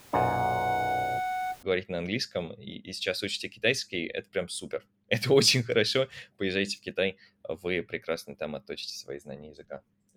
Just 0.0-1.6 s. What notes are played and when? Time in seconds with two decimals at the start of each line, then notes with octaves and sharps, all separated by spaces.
0.13 B1 F#2 A#2 F#5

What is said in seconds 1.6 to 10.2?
говорите на английском и, и сейчас учите китайский, это прям супер. Это очень хорошо. Поезжайте в Китай, вы прекрасно там отточите свои знания языка